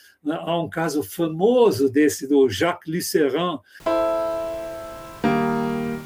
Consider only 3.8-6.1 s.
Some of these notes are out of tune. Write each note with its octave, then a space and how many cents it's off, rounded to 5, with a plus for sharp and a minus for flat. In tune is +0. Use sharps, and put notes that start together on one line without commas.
E4 +0 A4 +0 C5 +0
D#3 +0 G3 +0 A#3 +0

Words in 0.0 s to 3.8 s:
Há um caso famoso desse do Jacques Lisserin,